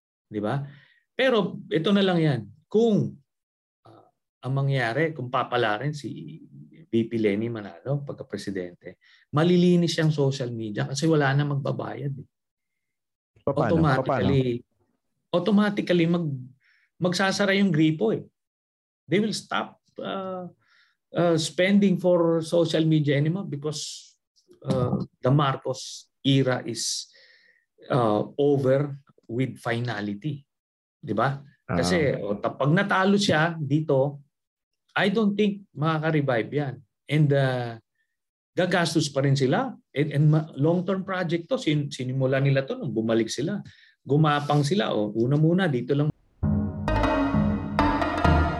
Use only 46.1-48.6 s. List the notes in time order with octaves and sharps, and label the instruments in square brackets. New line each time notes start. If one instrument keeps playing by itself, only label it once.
[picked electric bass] F#2 D#3 G#3
[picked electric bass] G#1 [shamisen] D#4
[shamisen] D4
C#4 D#4
[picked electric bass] F#2 D#3 G#3
[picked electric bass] F1 [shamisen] D4 E4
[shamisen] D#4 F4
E4
[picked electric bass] D#2 D3 F3 [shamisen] D#4 F4